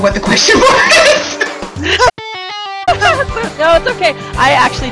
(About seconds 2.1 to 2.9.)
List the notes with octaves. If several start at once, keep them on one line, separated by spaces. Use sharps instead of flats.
A4
F#4
G#4
G4